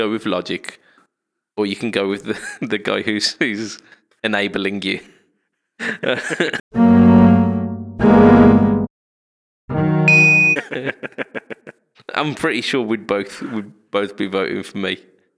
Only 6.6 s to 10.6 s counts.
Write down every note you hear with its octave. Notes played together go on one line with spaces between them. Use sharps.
G2 F#3 A3 A#3
G1 E3 G3 G#3 A#3 B3
D#3 F#3
D#7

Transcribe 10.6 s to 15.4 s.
I'm pretty sure we'd both would both be voting for me.